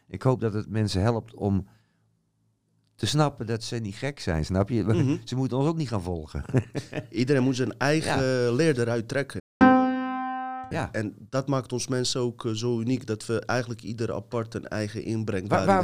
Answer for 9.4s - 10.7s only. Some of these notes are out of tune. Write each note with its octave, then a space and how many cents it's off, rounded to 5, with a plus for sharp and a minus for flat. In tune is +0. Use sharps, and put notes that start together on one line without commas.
C4 -25